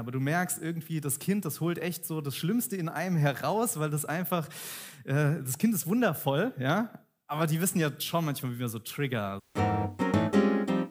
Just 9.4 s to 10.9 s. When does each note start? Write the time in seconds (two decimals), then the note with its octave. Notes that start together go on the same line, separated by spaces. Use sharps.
9.55 F2 G#2 E3 A#3 A#4 F#5
9.99 F#3 C4 C#4 A#4
10.14 A2 E3 A3 D4 D#4
10.33 G3 G#3 C4 C#4 F4 G4
10.67 F3 G3 C4 D#4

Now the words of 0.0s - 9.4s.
aber du merkst irgendwie, das Kind, das holt echt so das Schlimmste in einem heraus, weil das einfach, äh, das Kind ist wundervoll, ja, aber die wissen ja schon manchmal, wie man so Trigger,